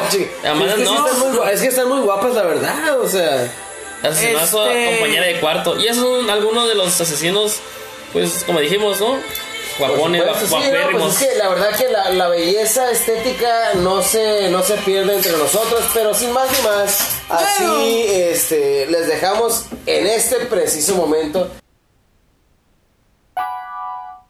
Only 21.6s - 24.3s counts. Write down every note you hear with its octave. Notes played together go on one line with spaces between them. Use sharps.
F#5 G#5 B5 D6